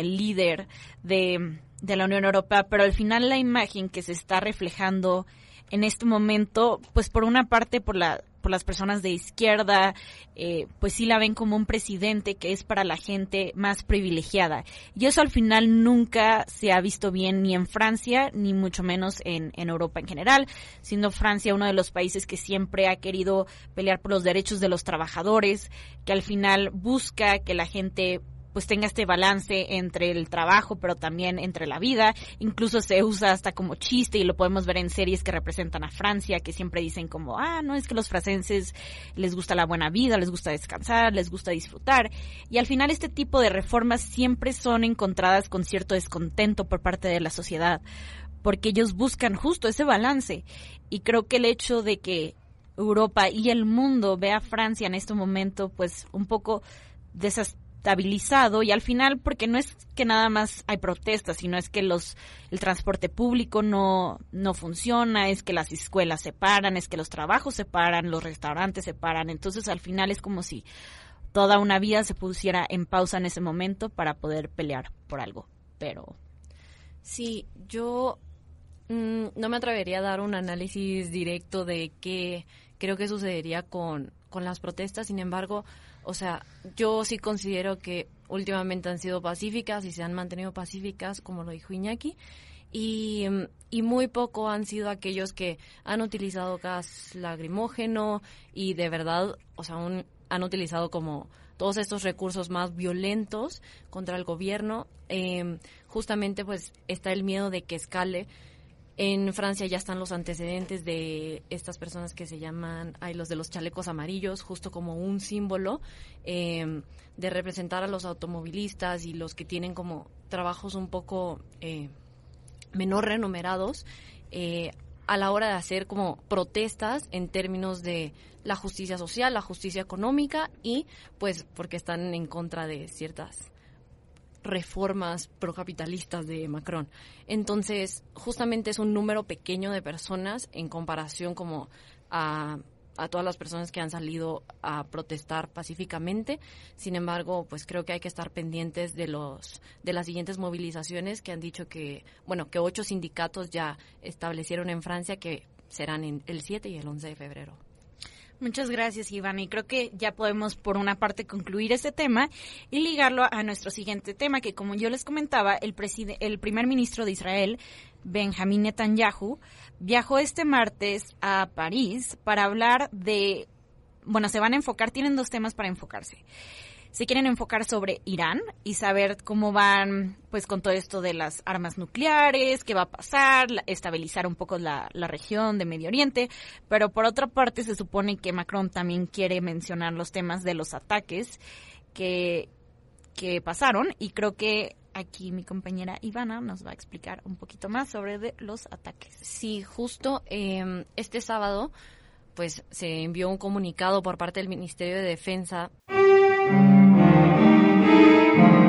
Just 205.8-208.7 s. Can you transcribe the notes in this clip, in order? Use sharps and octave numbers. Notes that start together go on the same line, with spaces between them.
G4
C#3 G3
E2 D#3 F3 D4
G3 A3 D#4 G4
D#4 E4 G#4 A4
D3 D#3 F3 G3 A3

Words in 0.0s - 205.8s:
el líder de, de la Unión Europea pero al final la imagen que se está reflejando en este momento pues por una parte por la por las personas de izquierda, eh, pues sí la ven como un presidente que es para la gente más privilegiada. Y eso al final nunca se ha visto bien ni en Francia, ni mucho menos en, en Europa en general, siendo Francia uno de los países que siempre ha querido pelear por los derechos de los trabajadores, que al final busca que la gente pues tenga este balance entre el trabajo, pero también entre la vida. Incluso se usa hasta como chiste y lo podemos ver en series que representan a Francia, que siempre dicen como, ah, no, es que los franceses les gusta la buena vida, les gusta descansar, les gusta disfrutar. Y al final este tipo de reformas siempre son encontradas con cierto descontento por parte de la sociedad, porque ellos buscan justo ese balance. Y creo que el hecho de que Europa y el mundo ve a Francia en este momento, pues un poco desas estabilizado y al final porque no es que nada más hay protestas, sino es que los el transporte público no no funciona, es que las escuelas se paran, es que los trabajos se paran, los restaurantes se paran, entonces al final es como si toda una vida se pusiera en pausa en ese momento para poder pelear por algo, pero sí, yo mm, no me atrevería a dar un análisis directo de qué creo que sucedería con con las protestas, sin embargo, o sea, yo sí considero que últimamente han sido pacíficas y se han mantenido pacíficas, como lo dijo Iñaki, y, y muy poco han sido aquellos que han utilizado gas lagrimógeno y de verdad, o sea, han utilizado como todos estos recursos más violentos contra el gobierno. Eh, justamente pues está el miedo de que escale en Francia ya están los antecedentes de estas personas que se llaman, hay los de los chalecos amarillos, justo como un símbolo eh, de representar a los automovilistas y los que tienen como trabajos un poco eh, menor renumerados. Eh, a la hora de hacer como protestas en términos de la justicia social, la justicia económica y pues porque están en contra de ciertas reformas procapitalistas de Macron. Entonces, justamente es un número pequeño de personas en comparación como a, a todas las personas que han salido a protestar pacíficamente. Sin embargo, pues creo que hay que estar pendientes de los de las siguientes movilizaciones que han dicho que, bueno, que ocho sindicatos ya establecieron en Francia que serán en el 7 y el 11 de febrero. Muchas gracias, Iván. Y creo que ya podemos, por una parte, concluir este tema y ligarlo a nuestro siguiente tema, que como yo les comentaba, el, el primer ministro de Israel, Benjamín Netanyahu, viajó este martes a París para hablar de, bueno, se van a enfocar, tienen dos temas para enfocarse se quieren enfocar sobre Irán y saber cómo van pues con todo esto de las armas nucleares, qué va a pasar, estabilizar un poco la, la región de Medio Oriente, pero por otra parte se supone que Macron también quiere mencionar los temas de los ataques que, que pasaron y creo que aquí mi compañera Ivana nos va a explicar un poquito más sobre de los ataques. Sí, justo eh, este sábado pues se envió un comunicado por parte del Ministerio de Defensa